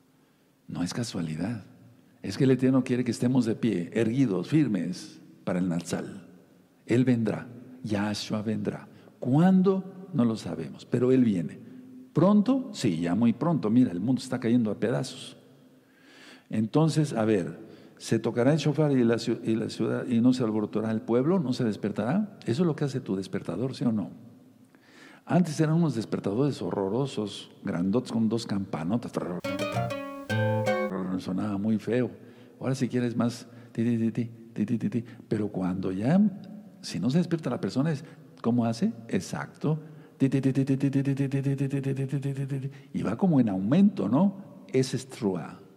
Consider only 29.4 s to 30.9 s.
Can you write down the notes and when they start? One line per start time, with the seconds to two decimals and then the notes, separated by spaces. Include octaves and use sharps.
29.44 G2 C#4
29.59 D4 D#5
29.72 F#2 B2 F5
29.90 C#4
30.30 A2 C5
30.66 G#3 F#4 C5